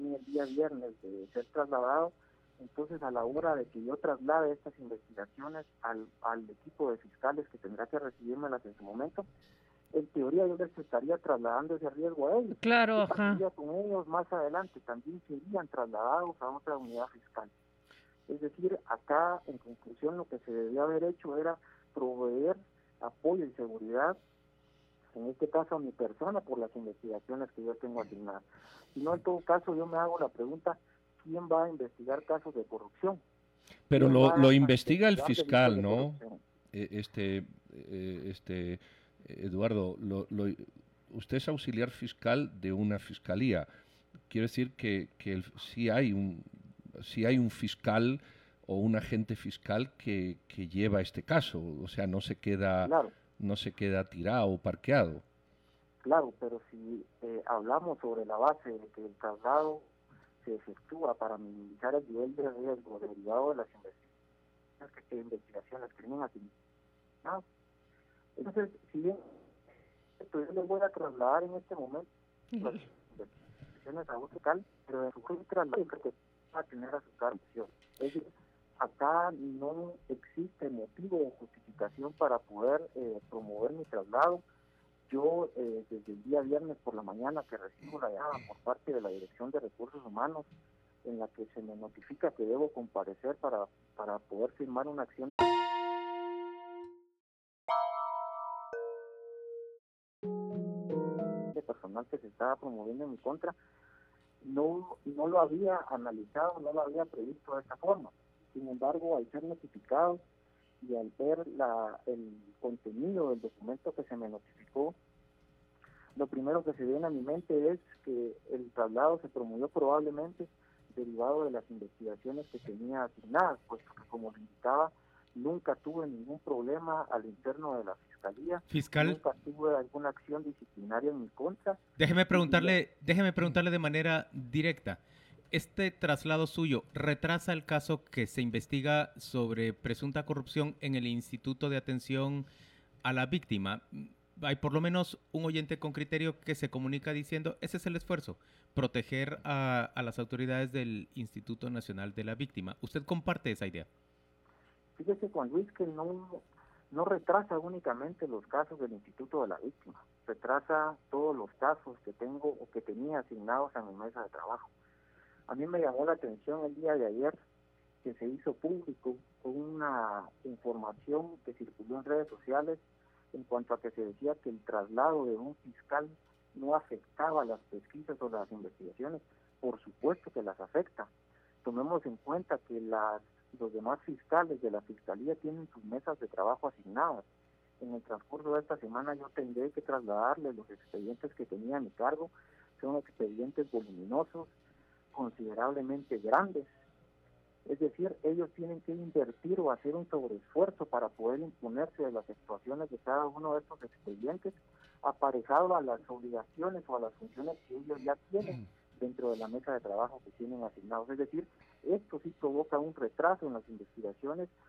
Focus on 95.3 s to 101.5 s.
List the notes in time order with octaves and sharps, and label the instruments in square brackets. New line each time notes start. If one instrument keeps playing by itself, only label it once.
[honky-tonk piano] F4 A#5
[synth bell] E5 F5 A#5 B5 D6 E6
A#4
[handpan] F#3 G#4
F3 G3 D#5
E3 F3 D#4 F#4 A#4 B4
G#3 E5